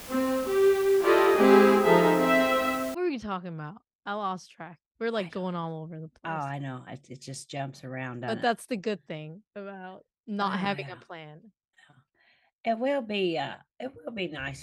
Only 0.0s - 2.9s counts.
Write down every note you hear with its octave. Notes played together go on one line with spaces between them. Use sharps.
C4
G4
E4 F4 G4 A4 D5 D#5
G#3 C4 E4 G4 G#4
F3 D#4 G#4 A4 E5
C4 E5